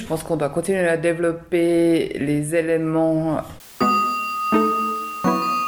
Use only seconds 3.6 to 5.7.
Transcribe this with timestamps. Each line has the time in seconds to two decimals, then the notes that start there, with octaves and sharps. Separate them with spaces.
3.81 G#3 B3 F#4 D#6
4.52 A3 D#4 A4
5.24 F#3 B3 E4 C#6
5.42 D#6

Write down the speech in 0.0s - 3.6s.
Je pense qu'on doit continuer à développer les éléments